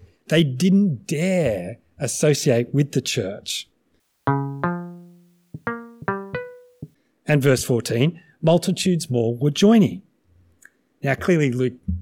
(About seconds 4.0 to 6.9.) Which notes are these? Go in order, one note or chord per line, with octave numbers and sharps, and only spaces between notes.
C#3
F3
A#3
G3
B4